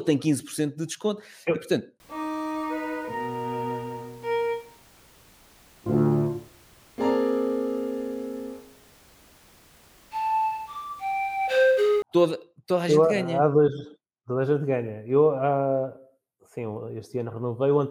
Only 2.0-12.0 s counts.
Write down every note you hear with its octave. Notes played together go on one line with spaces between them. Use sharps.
D#4 D6
B4
B2 A#4 A#5
A#4
D2 A2 F4
A#3 C4 G#4 D5 A5 A#5
A5
D6
G5
C5
G#4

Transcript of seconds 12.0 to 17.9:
toda, toda a gente eu, ganha. Há dois, toda a gente ganha. Eu, há, sim, este ano renovei. O ano